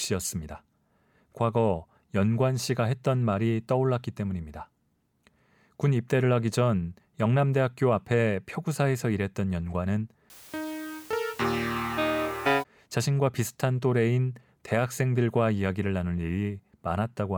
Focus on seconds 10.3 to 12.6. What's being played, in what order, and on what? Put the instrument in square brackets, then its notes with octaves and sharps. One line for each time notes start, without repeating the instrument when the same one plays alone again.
[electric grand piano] D#4
A4 A#4
D#2 A#2 G4
[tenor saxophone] D#4
[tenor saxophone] C#3 [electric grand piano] F#5 B5